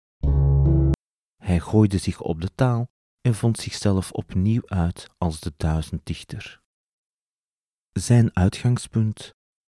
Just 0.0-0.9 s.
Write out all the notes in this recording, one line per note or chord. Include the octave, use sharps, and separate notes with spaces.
C#2 C#3
E3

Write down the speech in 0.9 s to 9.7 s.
Hij gooide zich op de taal en vond zichzelf opnieuw uit als de duizenddichter. Zijn uitgangspunt?